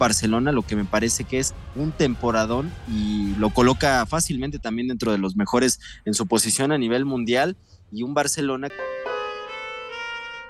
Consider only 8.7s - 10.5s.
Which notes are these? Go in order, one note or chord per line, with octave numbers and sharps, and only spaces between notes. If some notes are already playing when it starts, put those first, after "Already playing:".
Already playing: G4 D5
C5
G#4 B4
A4
A#4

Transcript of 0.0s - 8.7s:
Barcelona, lo que me parece que es un temporadón y lo coloca fácilmente también dentro de los mejores en su posición a nivel mundial. Y un Barcelona